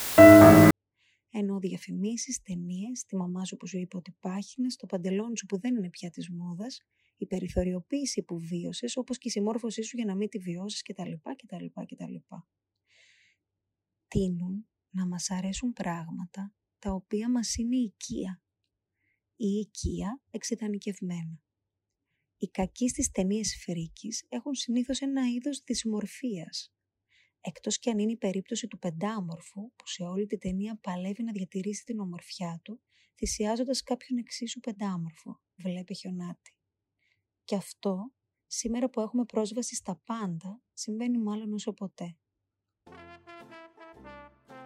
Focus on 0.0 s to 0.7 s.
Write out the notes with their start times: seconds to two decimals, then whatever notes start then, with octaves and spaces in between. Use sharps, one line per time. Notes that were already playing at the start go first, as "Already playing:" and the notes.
0.18 G#2 E5
0.41 A1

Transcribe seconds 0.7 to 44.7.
Ενώ διαφημίσεις, ταινίες, τη μαμά σου που σου είπε ότι πάχινε, το παντελόνι σου που δεν είναι πια της μόδας, η περιθωριοποίηση που βίωσες, όπως και η συμμόρφωσή σου για να μην τη βιώσεις κτλ. κτλ, κτλ. Τίνουν να μας αρέσουν πράγματα τα οποία μας είναι οικία ή οικία εξειδανικευμένα. Οι κακοί στις ταινίες φρίκης έχουν συνήθως ένα είδος δυσμορφίας, εκτός και αν είναι η περίπτωση του πεντάμορφου που σε όλη την ταινία παλεύει να διατηρήσει την ομορφιά του, θυσιάζοντας κάποιον εξίσου πεντάμορφο, βλέπει χιονάτι. Και αυτό, σήμερα που έχουμε πρόσβαση στα πάντα, συμβαίνει μάλλον όσο ποτέ.